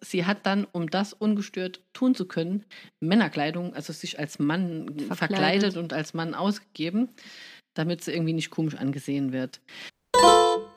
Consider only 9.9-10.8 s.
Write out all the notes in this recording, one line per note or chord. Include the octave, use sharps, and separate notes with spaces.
F4 A4 B4 A5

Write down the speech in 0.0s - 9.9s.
Sie hat dann, um das ungestört tun zu können, Männerkleidung, also sich als Mann verkleidet, Verkleidet. und als Mann ausgegeben, damit sie irgendwie nicht komisch angesehen wird.